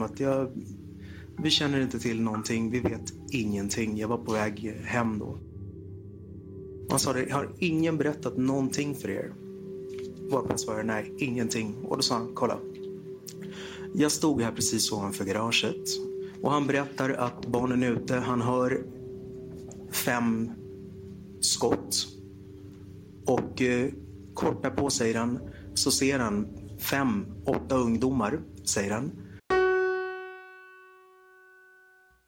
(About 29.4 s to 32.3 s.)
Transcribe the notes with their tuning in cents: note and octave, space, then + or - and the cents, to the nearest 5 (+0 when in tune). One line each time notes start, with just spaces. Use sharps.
F#4 +15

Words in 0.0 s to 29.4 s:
att jag, vi känner inte till någonting. Vi vet ingenting. Jag var på väg hem då. Han sa det, har ingen berättat någonting för er? Varpå jag svarade nej, ingenting. Och då sa han, kolla. Jag stod här precis ovanför garaget och han berättar att barnen är ute. Han hör fem skott. Och eh, kort därpå, säger han, så ser han fem, åtta ungdomar, säger han.